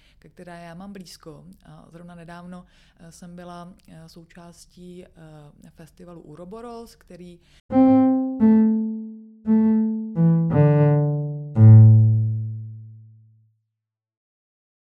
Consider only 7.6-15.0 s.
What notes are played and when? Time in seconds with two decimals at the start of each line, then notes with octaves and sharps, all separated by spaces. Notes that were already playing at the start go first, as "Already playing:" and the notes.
7.71 C4
8.40 A3
9.47 A3
10.16 E3
10.51 D3
11.56 A2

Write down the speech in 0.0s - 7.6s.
ke které já mám blízko. Zrovna nedávno eh, jsem byla součástí festivalu Uroboros, který